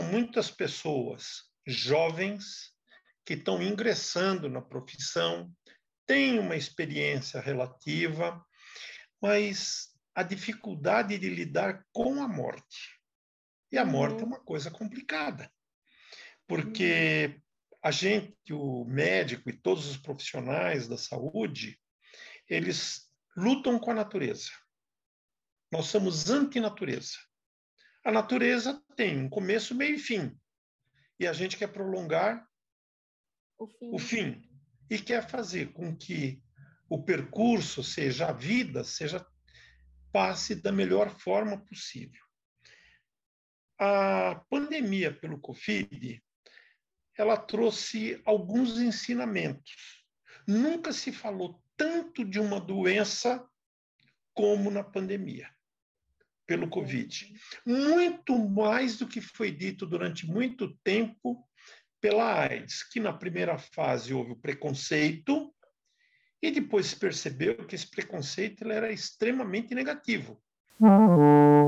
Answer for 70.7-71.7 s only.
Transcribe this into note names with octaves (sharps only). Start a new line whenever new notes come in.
A3
G3
A3
F3
D3